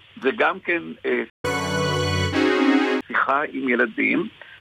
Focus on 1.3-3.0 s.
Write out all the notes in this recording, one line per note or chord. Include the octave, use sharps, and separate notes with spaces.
F#2 D3 B4 C#6 F#6
C4 C#4 D#4 F#4 G#4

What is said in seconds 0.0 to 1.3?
וגם כן אה,